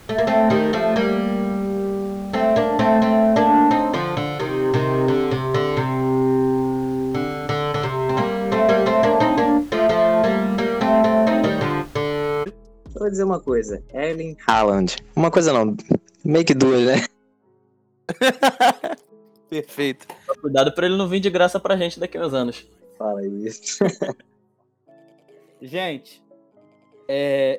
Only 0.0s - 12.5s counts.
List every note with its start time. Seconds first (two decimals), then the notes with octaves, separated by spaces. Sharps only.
0.09 A3
0.19 A#3
0.27 A3 C4
0.50 D#3 G3
0.73 F3 A3
0.96 G3 A#3
2.33 A3 C4
2.56 A#3 D4
2.79 A3 C4
3.02 A3 C4
3.36 A#3 D4
3.71 C4 D#4
3.93 D3 F3
4.17 D3
4.40 C3 D#3
4.74 C3 D#3
5.08 D3
5.31 C3
5.54 D3
5.77 C3
7.15 D3
7.49 D3
7.74 D3
7.83 C3
8.09 C4
8.17 G3 A#3
8.52 A3 C4
8.69 G3 A#3
8.86 A3 C4
9.03 A#3 D4
9.20 C4 D#4
9.38 A#3 D4
9.72 F3 A3
9.89 F3 A3
10.24 G3 A#3
10.58 G3 A#3
10.81 A3 C4
11.04 A3 C4
11.27 C4 D#4
11.44 D#3 G3
11.61 D3 F3
11.95 D3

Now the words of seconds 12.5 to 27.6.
Eu vou dizer uma coisa. Erling Haaland. Uma coisa não. Meio que duas, né? Perfeito. Cuidado pra ele não vir de graça pra gente daqui a uns anos. Fala isso. Gente, é,